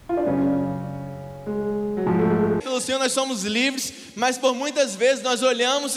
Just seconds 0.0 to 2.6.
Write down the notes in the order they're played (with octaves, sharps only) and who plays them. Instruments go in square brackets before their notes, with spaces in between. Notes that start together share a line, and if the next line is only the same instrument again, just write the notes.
[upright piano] F4
D4
F#2 C#3 C#4
G#3
F#3
G#2 F3
A3
G#3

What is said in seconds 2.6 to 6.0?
pelo Senhor, nós somos livres, mas por muitas vezes nós olhamos